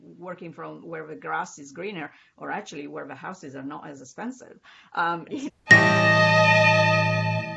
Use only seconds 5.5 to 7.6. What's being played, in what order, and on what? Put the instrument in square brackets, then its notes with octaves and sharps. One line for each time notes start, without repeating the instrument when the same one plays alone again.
[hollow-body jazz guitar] A2 E3 G3 [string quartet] D#5 A5 [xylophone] A#6